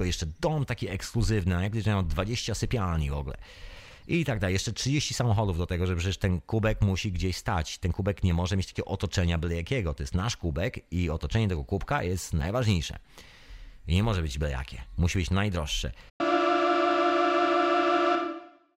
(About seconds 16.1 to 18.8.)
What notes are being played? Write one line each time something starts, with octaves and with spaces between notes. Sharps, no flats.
D4 E4 F4